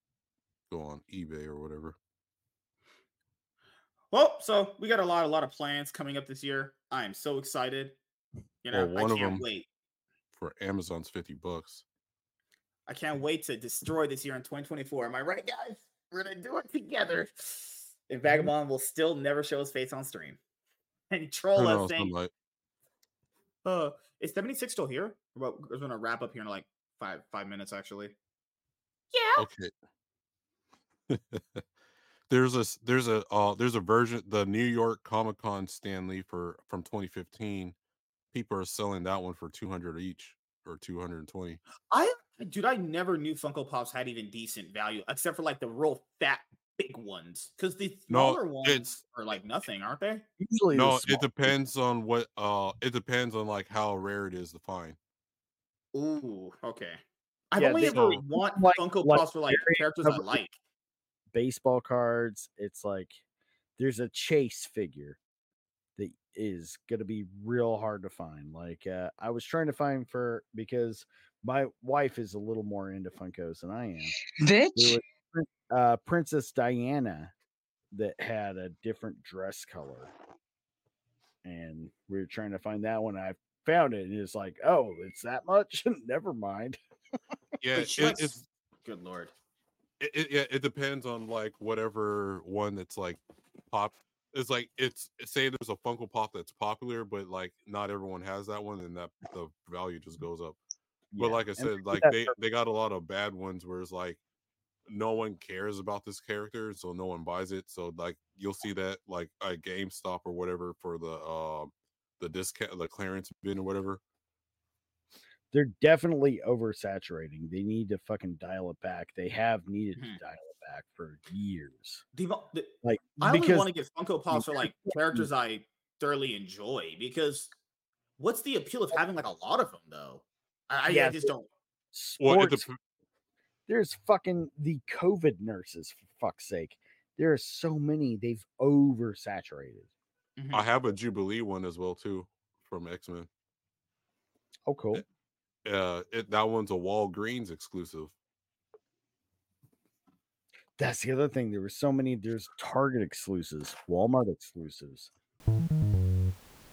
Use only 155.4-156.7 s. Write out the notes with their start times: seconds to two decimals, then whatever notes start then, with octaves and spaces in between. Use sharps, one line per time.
155.47 A2
155.59 E3
155.70 D#3
155.82 G#2
155.93 F#2